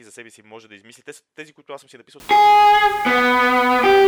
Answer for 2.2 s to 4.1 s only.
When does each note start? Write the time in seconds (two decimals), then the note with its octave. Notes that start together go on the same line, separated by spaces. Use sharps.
2.31 G#4
3.06 B3
3.84 G4